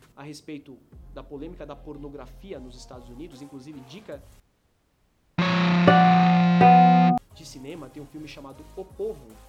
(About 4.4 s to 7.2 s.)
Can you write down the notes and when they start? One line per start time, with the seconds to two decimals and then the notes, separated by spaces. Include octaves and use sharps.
5.39 F3 C#5
5.87 D5 F#5
6.61 B3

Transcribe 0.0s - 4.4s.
a respeito da polêmica da pornografia nos Estados Unidos, inclusive dica